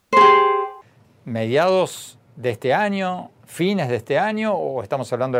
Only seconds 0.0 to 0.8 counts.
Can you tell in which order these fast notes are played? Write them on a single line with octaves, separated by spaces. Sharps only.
C5 G#4 G4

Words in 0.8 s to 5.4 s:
mediados de este año, fines de este año o estamos hablando